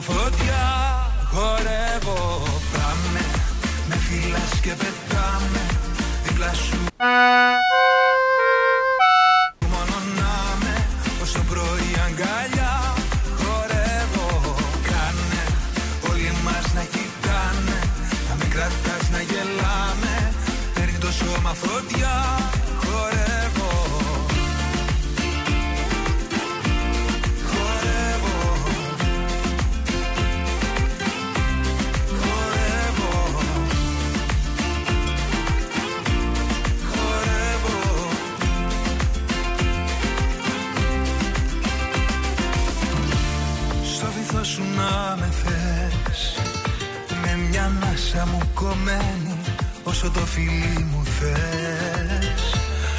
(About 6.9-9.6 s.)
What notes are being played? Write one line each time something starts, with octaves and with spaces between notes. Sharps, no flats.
B3 F#5
C5
A#4
F#5 E6